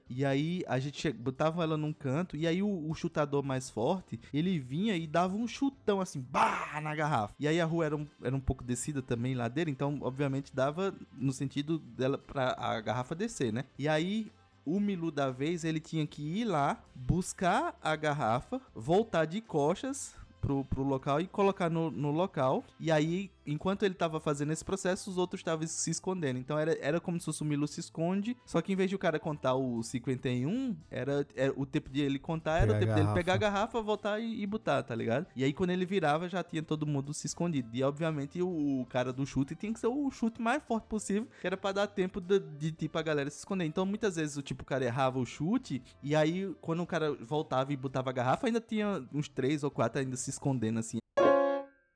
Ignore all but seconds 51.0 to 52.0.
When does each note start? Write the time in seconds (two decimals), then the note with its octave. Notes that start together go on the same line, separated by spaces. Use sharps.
51.17 C#5
51.20 F4
51.22 C5
51.25 C#4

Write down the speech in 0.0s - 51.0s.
E aí a gente botava ela num canto, e aí o, o chutador mais forte, ele vinha e dava um chutão assim, bah, na garrafa. E aí a rua era um, era um pouco descida também, ladeira, então obviamente dava no sentido dela pra a garrafa descer, né? E aí o Milu da vez, ele tinha que ir lá, buscar a garrafa, voltar de costas pro, pro local e colocar no, no local. E aí, enquanto ele tava fazendo esse processo, os outros estavam se escondendo. Então era, era como se fosse o Milu se esconde, só que em vez de o cara contar o 51, era, era o tempo de ele contar, era Pegar o tempo dele pegar a garrafa, voltar e, e botar, tá ligado? E aí quando ele virava, já tinha todo mundo se escondido. E obviamente o, o cara do chute tinha que ser o chute mais forte possível, que era pra dar tempo de, de tipo a galera se esconder. Então muitas vezes o tipo o cara errava o chute e aí quando o cara voltava e botava a garrafa, ainda tinha uns três ou quatro ainda se escondendo assim.